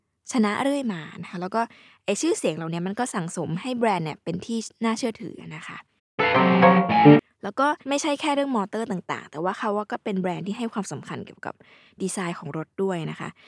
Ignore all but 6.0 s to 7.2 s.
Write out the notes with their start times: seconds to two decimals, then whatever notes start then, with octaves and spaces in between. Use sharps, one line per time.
6.19 A4 B4 F5
6.34 C3 F#3 C4 G4
6.62 F3 A#4 C#5
6.89 A2 G#5
7.05 D3 G3 A#3